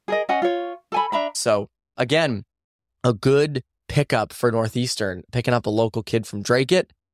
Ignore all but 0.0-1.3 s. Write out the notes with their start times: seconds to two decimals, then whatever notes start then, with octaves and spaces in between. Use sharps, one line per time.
0.08 G#4 A#4 D#5
0.29 C#4 D#5 F#5 G#5
0.42 F4 C#5
0.92 A4 G#5 B5
1.12 D4 E5 A#5 B5